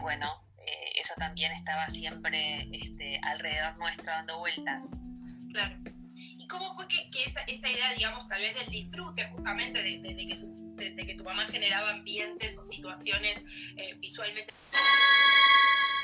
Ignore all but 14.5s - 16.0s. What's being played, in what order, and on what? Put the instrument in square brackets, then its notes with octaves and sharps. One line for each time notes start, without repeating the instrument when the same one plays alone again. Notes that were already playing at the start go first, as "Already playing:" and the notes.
[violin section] C#6 G#6 B6